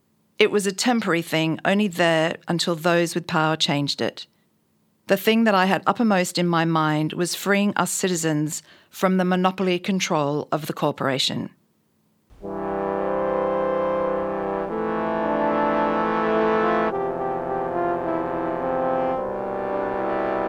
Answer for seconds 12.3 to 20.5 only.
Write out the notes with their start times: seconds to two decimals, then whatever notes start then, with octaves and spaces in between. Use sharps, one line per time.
12.42 G2 E3 G3
12.98 C5
14.65 F2 E3 A3
15.22 D4
16.34 E4
16.62 F4
16.90 E2 C3 F3 G4
17.18 G4
17.46 G4
17.74 F4
18.03 E4
18.31 E4
18.59 C4
19.14 C2 B2 G3
19.70 D4
19.99 E4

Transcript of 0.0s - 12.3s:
It was a temporary thing, only there until those with power changed it. The thing that I had uppermost in my mind was freeing us citizens from the monopoly control of the corporation.